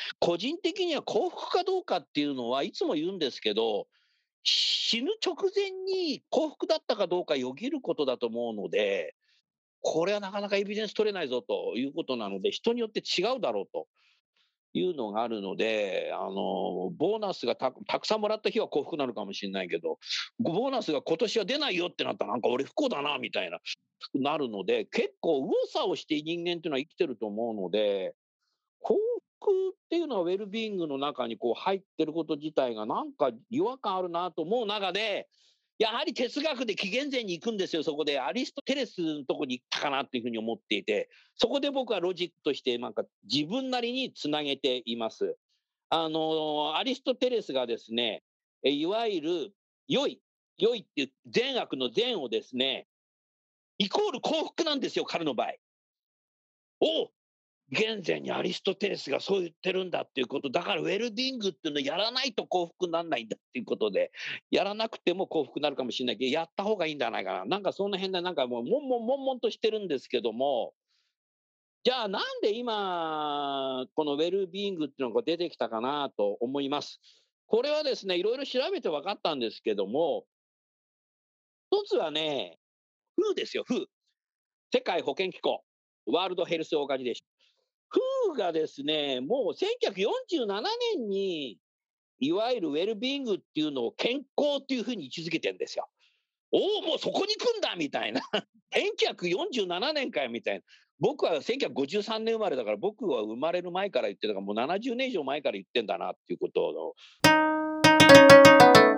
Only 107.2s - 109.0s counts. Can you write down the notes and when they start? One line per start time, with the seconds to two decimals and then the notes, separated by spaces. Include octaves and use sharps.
107.24 D#4
107.84 D#4
108.00 D#4
108.09 C#4
108.15 D#4
108.30 C#4
108.45 D#4
108.60 B3
108.75 A3